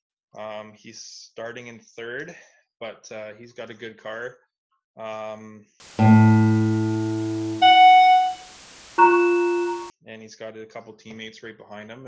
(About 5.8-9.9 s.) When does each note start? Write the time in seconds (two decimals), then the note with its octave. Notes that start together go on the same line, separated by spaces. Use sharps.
5.99 A2
7.62 F#5
8.98 F4 A#5 C#6 F#6 E7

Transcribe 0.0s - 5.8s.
Um, he's starting in third, but uh, he's got a good car, um,